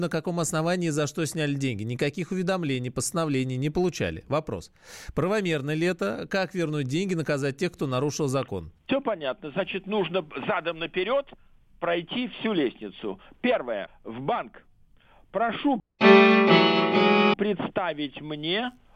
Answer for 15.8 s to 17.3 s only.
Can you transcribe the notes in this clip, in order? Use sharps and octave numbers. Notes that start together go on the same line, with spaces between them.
G3 A3
E3 F#3
F#3 G#3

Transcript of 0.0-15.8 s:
на каком основании и за что сняли деньги. Никаких уведомлений, постановлений не получали. Вопрос. Правомерно ли это? Как вернуть деньги, наказать тех, кто нарушил закон? Все понятно. Значит, нужно задом наперед пройти всю лестницу. Первое. В банк. Прошу